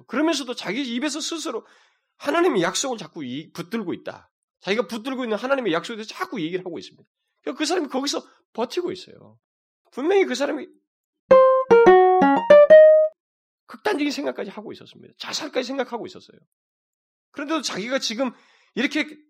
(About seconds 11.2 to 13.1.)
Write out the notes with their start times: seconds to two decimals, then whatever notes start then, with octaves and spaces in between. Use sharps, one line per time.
11.31 C5
11.71 A#4
11.86 F#4
12.22 C#4
12.36 A#5
12.50 D5
12.70 D#5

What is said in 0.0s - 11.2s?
그러면서도 자기 입에서 스스로 하나님의 약속을 자꾸 붙들고 있다. 자기가 붙들고 있는 하나님의 약속에 대해서 자꾸 얘기를 하고 있습니다. 그 사람이 거기서 버티고 있어요. 분명히 그 사람이